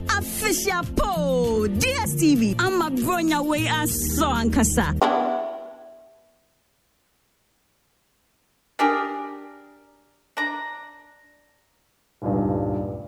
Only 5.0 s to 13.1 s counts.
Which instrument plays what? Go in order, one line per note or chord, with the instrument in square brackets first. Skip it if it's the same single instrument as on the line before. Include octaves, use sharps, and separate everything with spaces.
[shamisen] B3 D4 E4
[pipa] D4 G4 G#4 A#4
D4 A#5
[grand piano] D#1 C#2 G2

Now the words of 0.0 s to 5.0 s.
Official po. Dstv ama bronya wei asɔ ankasa.